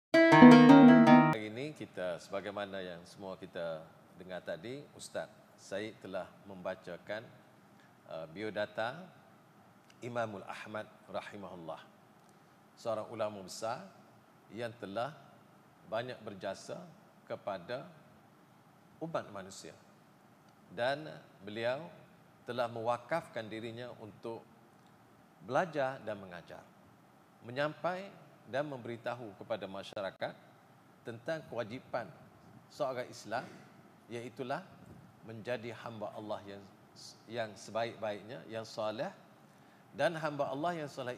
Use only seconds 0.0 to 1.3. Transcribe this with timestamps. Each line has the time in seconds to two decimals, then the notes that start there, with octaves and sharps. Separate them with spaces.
0.14 E4
0.32 D#3
0.42 B3
0.51 A#3
0.69 D#3 C#4
0.83 B3
0.88 E4
0.98 A#3
1.07 D#3 B3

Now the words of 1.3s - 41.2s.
hari ini kita sebagaimana yang semua kita dengar tadi Ustaz Said telah membacakan uh, biodata Imamul Ahmad rahimahullah. Seorang ulama besar yang telah banyak berjasa kepada umat manusia. Dan beliau telah mewakafkan dirinya untuk belajar dan mengajar. Menyampai dan memberitahu kepada masyarakat tentang kewajipan seorang Islam iaitulah menjadi hamba Allah yang yang sebaik-baiknya yang soleh dan hamba Allah yang soleh